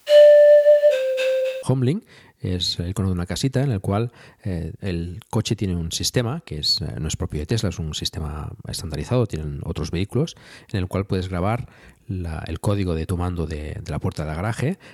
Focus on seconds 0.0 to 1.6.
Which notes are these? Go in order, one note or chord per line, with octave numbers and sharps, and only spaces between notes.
D5
C5
C5
C5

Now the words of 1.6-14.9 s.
Homelink, es el icono de una casita en el cual eh, el coche tiene un sistema que es, eh, no es propio de Tesla, es un sistema estandarizado, tienen otros vehículos, en el cual puedes grabar el código de tu mando de, la puerta del garaje,